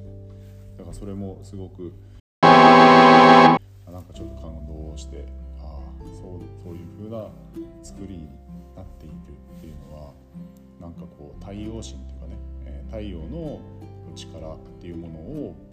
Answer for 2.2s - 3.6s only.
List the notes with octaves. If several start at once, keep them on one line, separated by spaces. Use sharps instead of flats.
E3 B3 C4 G4 G#4 C#5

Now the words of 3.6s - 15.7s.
なんかちょっと感動してそうそういう風な作りになっているっていうのはなんかこう太陽神っていうかね、え、太陽の力っていうものを